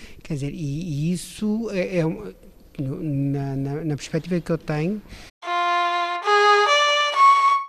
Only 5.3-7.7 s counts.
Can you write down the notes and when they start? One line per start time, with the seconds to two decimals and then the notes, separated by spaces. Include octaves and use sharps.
5.46 F4
6.24 G#4
6.68 D5
7.16 C#6